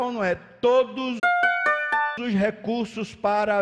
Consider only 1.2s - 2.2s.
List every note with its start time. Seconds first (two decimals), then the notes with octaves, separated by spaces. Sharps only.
1.23 F5
1.43 F#5
1.66 D5
1.92 A5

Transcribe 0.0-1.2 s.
ou não é? Todos